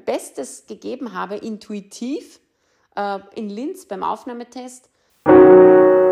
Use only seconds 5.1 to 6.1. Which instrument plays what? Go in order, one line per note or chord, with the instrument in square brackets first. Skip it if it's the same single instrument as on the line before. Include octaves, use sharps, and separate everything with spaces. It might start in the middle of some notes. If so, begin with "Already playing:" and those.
[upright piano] D#3 F#3 C#4 F#4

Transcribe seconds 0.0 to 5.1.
Bestes gegeben habe, intuitiv äh, in Linz beim Aufnahmetest